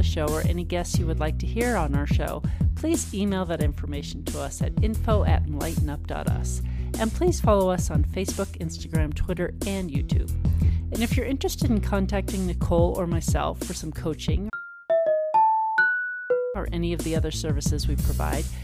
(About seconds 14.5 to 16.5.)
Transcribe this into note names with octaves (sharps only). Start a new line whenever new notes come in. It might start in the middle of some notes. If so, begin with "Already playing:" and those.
F6
E5
D#5
A5
F#6
B4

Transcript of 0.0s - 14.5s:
show or any guests you would like to hear on our show, please email that information to us at info at enlightenup.us. And please follow us on Facebook, Instagram, Twitter, and YouTube. And if you're interested in contacting Nicole or myself for some coaching